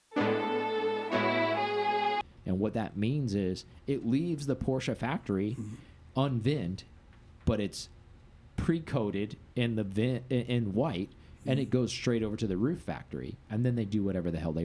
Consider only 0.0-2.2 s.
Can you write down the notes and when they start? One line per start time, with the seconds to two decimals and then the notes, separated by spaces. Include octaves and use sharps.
0.16 A2 G#3 B3 D4 A4
1.11 A2 G#3 B3 E4 F#4 C#5
1.58 G#4